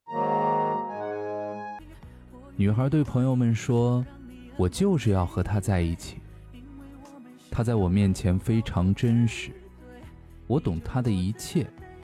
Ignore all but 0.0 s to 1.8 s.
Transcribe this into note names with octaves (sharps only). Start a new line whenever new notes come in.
G#2 D#3 F#3 A#3 A#5
G#2 G#3 G#5
F#5
G#5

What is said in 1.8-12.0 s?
女孩对朋友们说：“我就是要和他在一起。他在我面前非常真实，我懂他的一切，